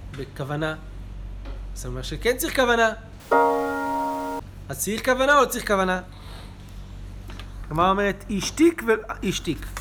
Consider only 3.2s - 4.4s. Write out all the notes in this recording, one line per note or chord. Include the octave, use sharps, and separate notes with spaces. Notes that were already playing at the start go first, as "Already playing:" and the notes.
C#4 A#4 D#5 F5